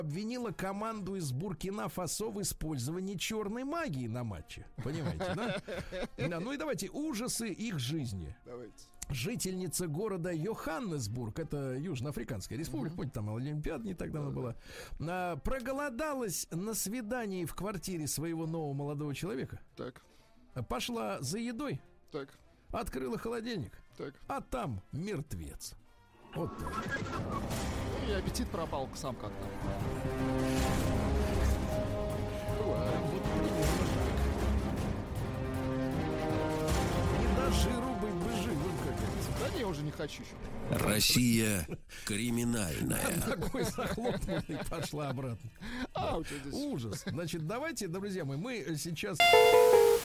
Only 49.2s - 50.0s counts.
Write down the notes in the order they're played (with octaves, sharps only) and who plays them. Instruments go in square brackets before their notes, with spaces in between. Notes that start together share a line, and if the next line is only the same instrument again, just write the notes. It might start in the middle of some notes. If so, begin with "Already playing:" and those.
Already playing: [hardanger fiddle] F5
[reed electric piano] A4 B4
A4 B4
G#4 A#4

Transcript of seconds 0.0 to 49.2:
обвинила команду из Буркина-Фасо в использовании черной магии на матче. Понимаете, да? Да, Ну и давайте ужасы их жизни Давайте. жительница города Йоханнесбург, это Южноафриканская республика, помните, там Олимпиада не так давно была, а, проголодалась на свидании в квартире своего нового молодого человека, Так, пошла за едой, так, открыла холодильник, так. а там мертвец. Ну, И аппетит пропал сам как-то. Вот так. Не до Да не, уже не хочу. Россия криминальная. Ногой захлопнула и пошла обратно. А, здесь... Ужас. Значит, давайте, друзья мои, мы сейчас